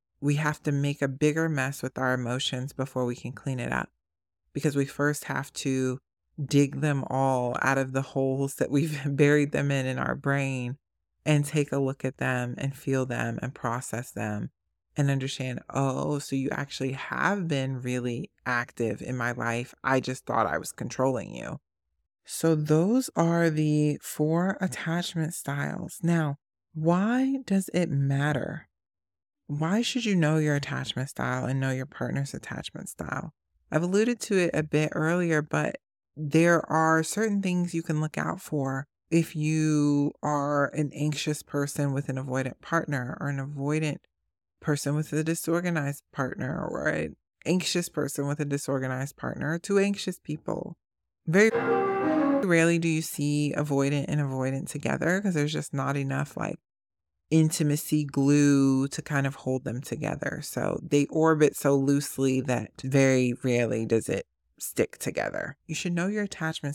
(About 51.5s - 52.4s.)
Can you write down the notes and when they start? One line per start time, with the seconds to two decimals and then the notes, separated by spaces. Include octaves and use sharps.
51.51 C2 A#2 F3 C4 A#4
51.69 G4
51.85 G4
52.01 C2 A#2 F3 C4 D#4
52.18 C#4